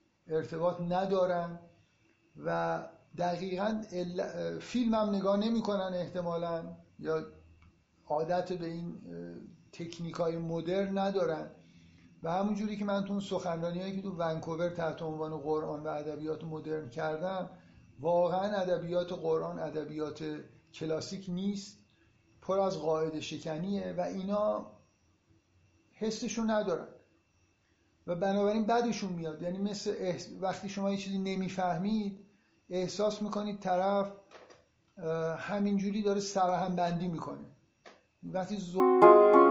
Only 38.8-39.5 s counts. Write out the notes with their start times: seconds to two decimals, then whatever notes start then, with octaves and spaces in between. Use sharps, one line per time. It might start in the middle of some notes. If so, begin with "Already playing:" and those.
Already playing: C4 F#4
39.02 G#3 F4 G#4
39.33 C#4 F4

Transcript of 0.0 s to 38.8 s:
ارتباط ندارن و دقیقا فیلم هم نگاه نمی‌کنن احتمالا یا عادت به این تکنیک های مدرن ندارن. و همونجوری که من تو سخنرانی هایی که تو ونکوور تحت عنوان قرآن و ادبیات مدرن کردم واقعا ادبیات قرآن ادبیات کلاسیک نیست پر از قاعده شکنیه و اینا حسشون ندارن. و بنابراین بدشون میاد. یعنی مثل وقتی شما یه چیزی نمی‌فهمید احساس می‌کنید طرف همینجوری داره سرهم بندی می‌کنه. وقتی